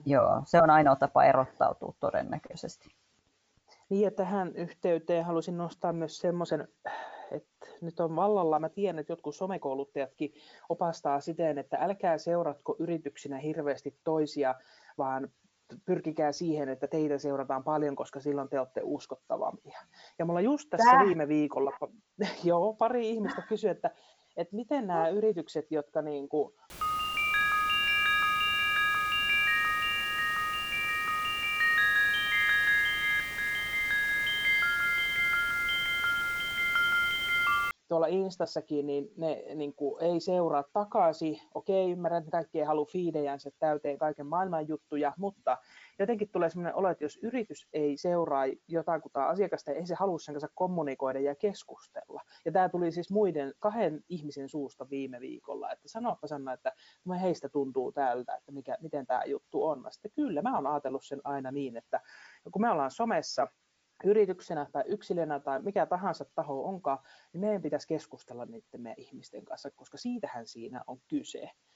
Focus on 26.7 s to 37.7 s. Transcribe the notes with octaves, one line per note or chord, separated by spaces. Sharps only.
D#6
F7
D7
G#6
D#6
F7
D7
G#6
D#6
F7
D7
G#6
D#6
F7
D7
A#6
D#6
F7
D7
A#6
D#6
F7
D7
A#6
D#6
F7
D7
A#6
G#6
G#6
G7
C7
G#6
G#6
G7
C7
G#6
G#6
G7
C7
G#6
G#6
G7
C7
F6
F6
G7
C7
F6
F6
G7
C7
F6
F6
G7
C7
F6
F6
G7
C7
D6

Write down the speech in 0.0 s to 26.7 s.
Joo, se on ainoa tapa erottautua todennäköisesti. Niin ja tähän yhteyteen haluaisin nostaa myös semmoisen, että nyt on vallalla, mä tiedän, että jotkut somekouluttajatkin opastaa siten, että älkää seuratko yrityksinä hirveästi toisia, vaan pyrkikää siihen, että teitä seurataan paljon, koska silloin te olette uskottavampia. Ja mulla just tässä Tää. viime viikolla, joo, pari ihmistä kysyi, että, että miten nämä yritykset, jotka niin kuin,